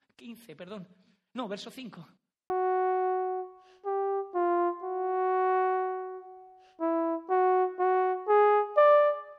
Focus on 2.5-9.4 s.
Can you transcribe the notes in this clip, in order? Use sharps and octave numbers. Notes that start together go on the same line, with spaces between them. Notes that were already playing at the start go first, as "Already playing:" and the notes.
Already playing: F#4
G4
F4
F#4
E4
F#4
F#4
G#4
D5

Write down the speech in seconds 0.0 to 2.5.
15, perdón. No, verso 5.